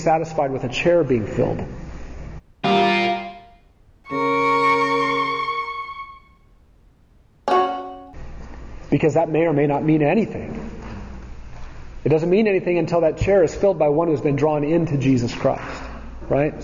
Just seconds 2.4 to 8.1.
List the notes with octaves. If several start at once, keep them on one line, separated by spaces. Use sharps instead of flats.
G3 F4 A#4
C#3 A#4 C#6
C#4 F#4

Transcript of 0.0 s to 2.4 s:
satisfied with a chair being filled.